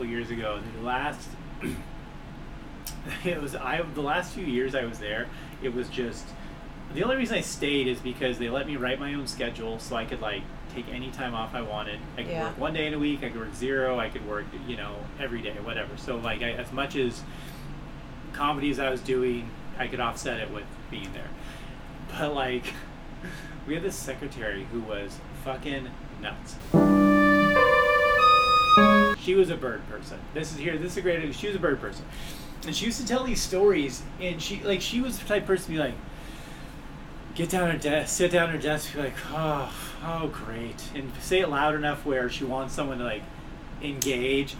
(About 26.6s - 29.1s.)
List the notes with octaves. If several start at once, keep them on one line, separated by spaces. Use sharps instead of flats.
E3 G3 D4 D5
B4 C5
D#6
G#3 C#5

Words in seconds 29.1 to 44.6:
She was a bird person. This is here. This is a great. She was a bird person, and she used to tell these stories. And she like she was the type of person to be like, get down her desk, sit down at her desk, be like, oh, oh, great, and say it loud enough where she wants someone to like engage.